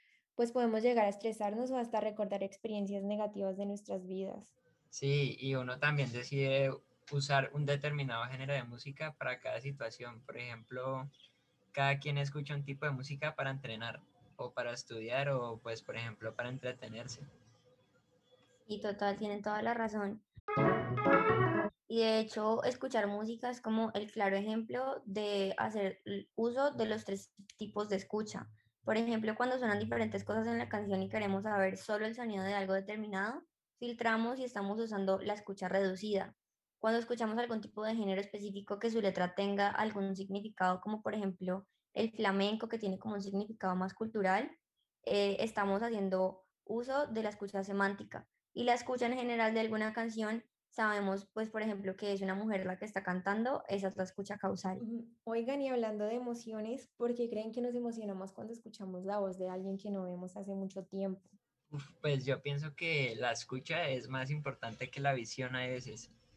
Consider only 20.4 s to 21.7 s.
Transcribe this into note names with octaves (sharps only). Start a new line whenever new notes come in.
G#4
C#3 F#3 A3 E4
F#4
B2
G#4
F#3 C#4 E4
A4
B2 F#4
E4
G#3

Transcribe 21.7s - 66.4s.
Y de hecho, escuchar música es como el claro ejemplo de hacer uso de los tres tipos de escucha. Por ejemplo, cuando suenan diferentes cosas en la canción y queremos saber solo el sonido de algo determinado, filtramos y estamos usando la escucha reducida. Cuando escuchamos algún tipo de género específico que su letra tenga algún significado, como por ejemplo el flamenco, que tiene como un significado más cultural, eh, estamos haciendo uso de la escucha semántica. Y la escucha en general de alguna canción sabemos, pues, por ejemplo, que es una mujer la que está cantando, esa es la escucha causal. Oigan, y hablando de emociones, ¿por qué creen que nos emocionamos cuando escuchamos la voz de alguien que no vemos hace mucho tiempo? pues yo pienso que la escucha es más importante que la visión a veces,